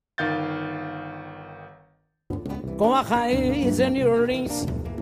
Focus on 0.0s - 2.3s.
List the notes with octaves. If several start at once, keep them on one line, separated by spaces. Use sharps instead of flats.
G1 D#3 F5 G6 A6